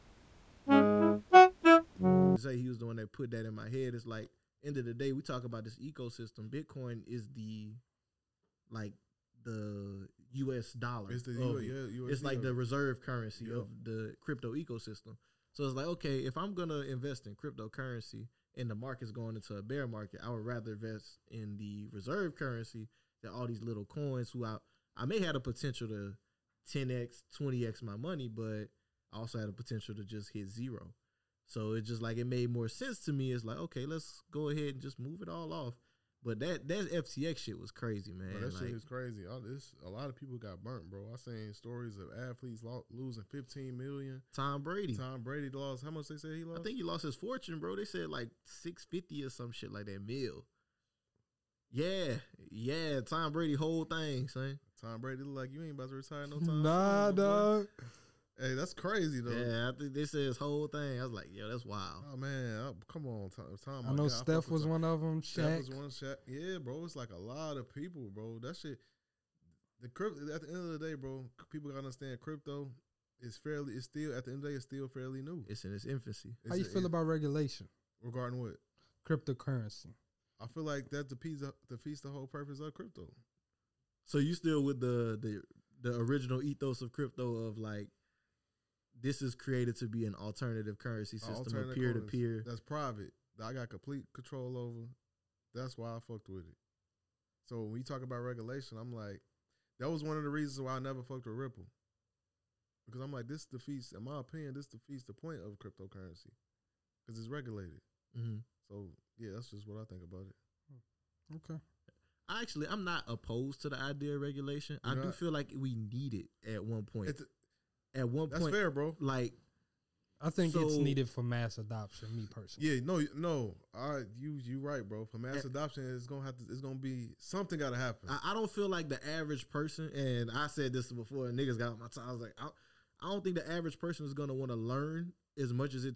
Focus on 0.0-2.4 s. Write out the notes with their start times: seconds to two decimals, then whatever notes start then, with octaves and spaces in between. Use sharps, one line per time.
0.69 G#2 G#3 C#4
1.01 E4
1.33 F#4
1.65 E4
1.97 F#2 C#3 F#3